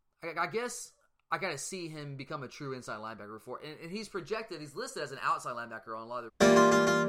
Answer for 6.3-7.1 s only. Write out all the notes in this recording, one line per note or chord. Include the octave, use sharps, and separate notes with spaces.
E3 G3 A#3 F4
F4
F4
F4